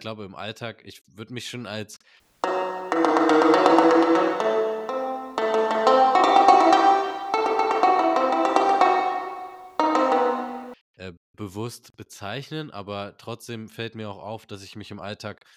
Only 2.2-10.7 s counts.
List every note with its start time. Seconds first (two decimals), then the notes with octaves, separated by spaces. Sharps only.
2.44 F#3
2.92 E3
3.05 D#3
3.17 E3
3.29 D#3
3.42 E3
3.54 F#3
3.66 E3
3.78 E3
3.91 E3
4.02 E3
4.15 F#3
4.40 A3
4.89 C4
5.38 A3
5.54 A3
5.71 A3
5.87 C4
6.15 F#4
6.24 G4
6.36 G4
6.48 F#4
6.60 E4
6.73 G4
7.34 A4
7.46 G4
7.59 A4
7.71 G4
7.83 F#4
7.99 E4
8.16 C4
8.32 E4
8.45 G4
8.56 G4
8.69 G4
8.81 F#4
9.79 D#4
9.95 C4
10.12 B3